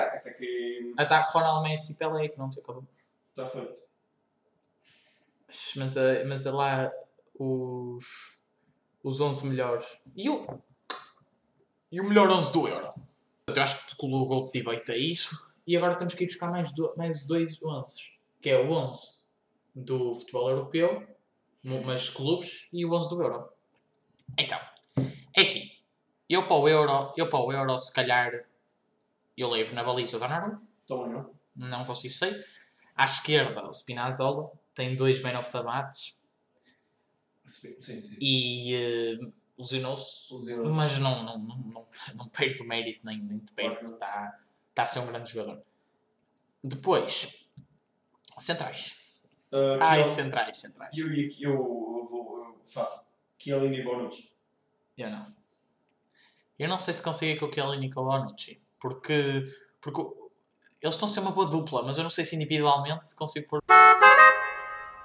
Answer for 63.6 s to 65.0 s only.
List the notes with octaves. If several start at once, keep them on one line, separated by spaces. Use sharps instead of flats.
F#4 A4
G#4 C5
C#5
C5 D#5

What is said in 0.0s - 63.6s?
Ataque. Ataque. Ataque Ronaldo Messi Pelé que não te acabou. Está feito. Mas, eh, mas é lá os, os 11 melhores. E o, e o melhor 11 do Euro. Eu acho que o Gol de Debate é isso. E agora temos que ir buscar mais, do, mais dois 11. Que é o 11 do futebol europeu, mas clubes, e o 11 do Euro. Então, é assim. Eu para o Euro, eu para o Euro se calhar, eu levo na baliza o Donnarumma Também não. não consigo sei. À esquerda, o Spinazzola tem dois Man of the Match Sim, sim. e eh, lesionou-se, mas não, não, não, não, não perde o mérito nem, nem de perto, Claro está, está a ser um grande jogador. Depois, centrais. Uh, Ai, Kiel- centrais, centrais. eu, eu, eu vou. Eu faço. Chiellini e Bonucci. Eu não. Eu não sei se consigo ir com o o Bonucci, porque, porque Eles estão a ser uma boa dupla, mas eu não sei se individualmente consigo pôr